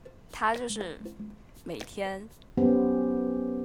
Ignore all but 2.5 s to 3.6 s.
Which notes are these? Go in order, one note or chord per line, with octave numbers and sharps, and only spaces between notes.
F#3 B3 C#4 G4 C5